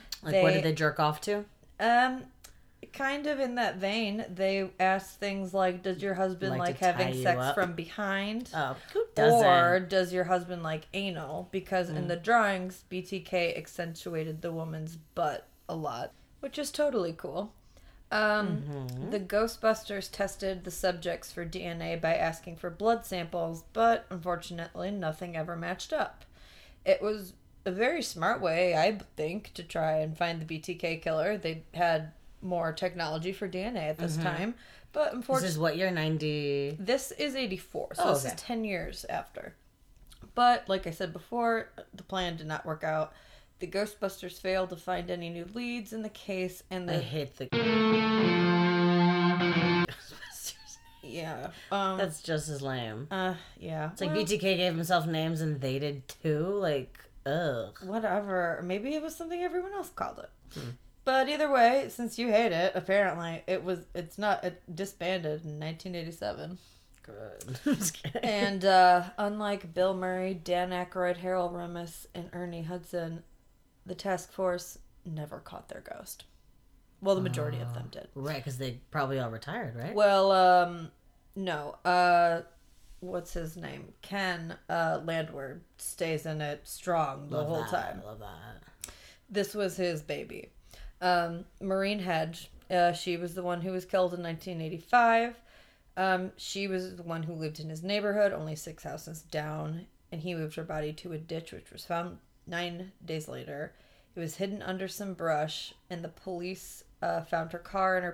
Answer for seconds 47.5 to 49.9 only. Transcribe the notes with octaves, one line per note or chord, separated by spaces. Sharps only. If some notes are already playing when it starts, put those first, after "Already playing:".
A#3
A3
A3
G3
F3
F3
E3
F3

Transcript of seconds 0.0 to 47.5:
Like, what did they jerk off to? Um, kind of in that vein, they asked things like, "Does your husband Like like, having sex up? from behind?" Oh, who doesn't? Or does your husband like anal? Because Mm. in the drawings, BTK accentuated the woman's butt a lot, which is totally cool. Um, Mm-hmm. The Ghostbusters tested the subjects for DNA by asking for blood samples, but unfortunately, nothing ever matched up. It was a very smart way, I think, to try and find the BTK killer. They had more technology for DNA at this time, but Mm-hmm. This is what year? 90. this is 84, so Oh, this is 10 years after. But, like I said before, the plan did not work out. The Ghostbusters failed to find any new leads in the case, and I hate the